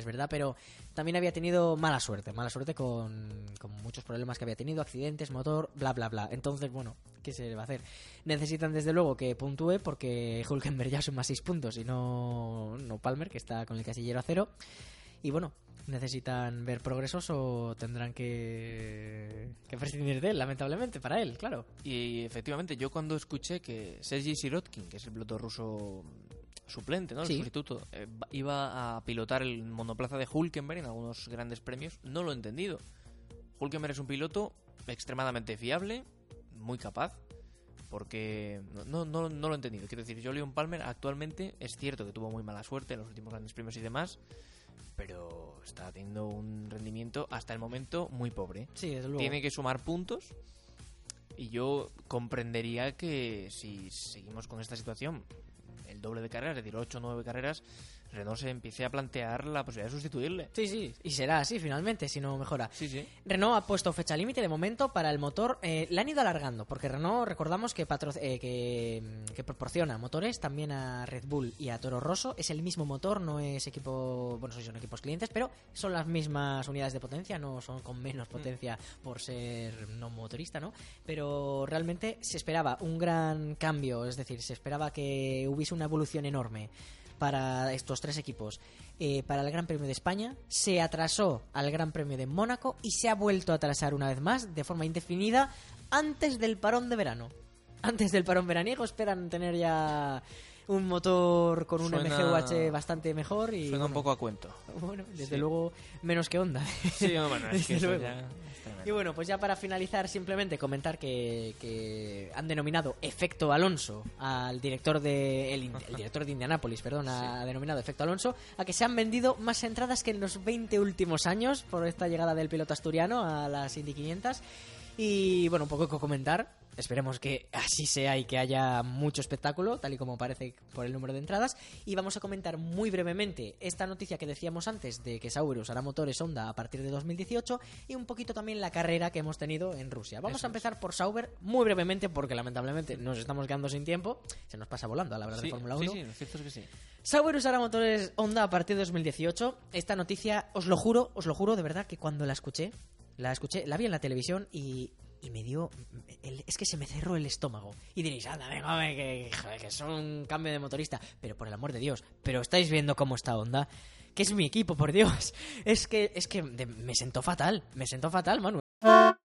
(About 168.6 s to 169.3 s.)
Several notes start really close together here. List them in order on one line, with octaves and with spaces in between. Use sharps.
A3 F4 F#4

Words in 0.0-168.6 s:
Es verdad, pero también había tenido mala suerte, mala suerte con, con muchos problemas que había tenido, accidentes, motor, bla, bla, bla. Entonces, bueno, ¿qué se va a hacer? Necesitan desde luego que puntúe porque Hulkenberg ya suma 6 puntos y no, no Palmer, que está con el casillero a cero. Y bueno, necesitan ver progresos o tendrán que, que prescindir de él, lamentablemente, para él, claro. Y efectivamente, yo cuando escuché que Sergi Sirotkin, que es el piloto ruso suplente, ¿no? El Sí. sustituto, eh, iba a pilotar el monoplaza de Hulkenberg en algunos grandes premios, no lo he entendido. Hulkenberg es un piloto extremadamente fiable, muy capaz, porque no, no, no, lo he entendido. Quiero decir, Julian Palmer actualmente es cierto que tuvo muy mala suerte en los últimos grandes premios y demás, pero está teniendo un rendimiento hasta el momento muy pobre Sí, desde luego. tiene que sumar puntos. Y yo comprendería que si seguimos con esta situación, el doble de carreras, es decir, 8 o 9 carreras, Renault se empiece a plantear la posibilidad de sustituirle. Sí, sí, y será así finalmente, si no mejora. Sí, sí. Renault ha puesto fecha límite de momento para el motor. Eh, la han ido alargando, porque Renault, recordamos que, patro- eh, que, que proporciona motores también a Red Bull y a Toro Rosso. Es el mismo motor, no es equipo. Bueno, son equipos clientes, pero son las mismas unidades de potencia, no son con menos potencia por ser no motorista, ¿no? Pero realmente se esperaba un gran cambio, es decir, se esperaba que hubiese una evolución enorme para estos tres equipos eh, para el Gran Premio de España, se atrasó al Gran Premio de Mónaco y se ha vuelto a atrasar una vez más de forma indefinida antes del parón de verano. Antes del parón veraniego esperan tener ya un motor con un Suena- MGUH bastante mejor y Suena un bueno, poco a cuento. bueno, desde Sí. luego menos que Honda. Sí, no, bueno, es que eso ya. Y bueno, pues ya para finalizar, simplemente comentar que, que han denominado Efecto Alonso al director de. El, el director de Indianápolis, perdón, ha denominado Efecto Alonso, a que se han vendido más entradas que en los 20 últimos años por esta llegada del piloto asturiano a las Indy 500. Y bueno, un poco que comentar. Esperemos que así sea y que haya mucho espectáculo, tal y como parece por el número de entradas. Y vamos a comentar muy brevemente esta noticia que decíamos antes de que Sauber usará motores Honda a partir de 2018 y un poquito también la carrera que hemos tenido en Rusia. Vamos a empezar por Sauber muy brevemente porque lamentablemente nos estamos quedando sin tiempo. Se nos pasa volando al hablar Sí, de Fórmula 1. sí, sí, lo cierto es que sí. Sauber usará motores Honda a partir de 2018. Esta noticia, os lo juro, os lo juro de verdad que cuando la escuché, la escuché, la vi en la televisión y, y me dio. el- es que se me cerró el estómago. Y diréis, anda, venga, que, que son un cambio de motorista. Pero por el amor de Dios, pero estáis viendo cómo está Honda. Que es mi equipo, por Dios. Es que, es que me sentó fatal. Me sentó fatal, Manu.